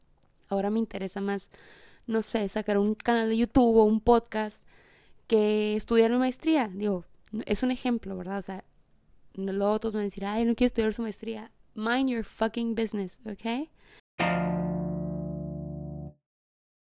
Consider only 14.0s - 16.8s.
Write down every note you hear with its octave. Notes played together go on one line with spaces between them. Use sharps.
D2 F3 D#5 F5 A#5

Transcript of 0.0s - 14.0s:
Ahora me interesa más, no sé, sacar un canal de YouTube o un podcast que estudiar una maestría. Digo, es un ejemplo, ¿verdad? O sea, luego todos van a decir, ay, no quiero estudiar su maestría. Mind your fucking business, ¿ok?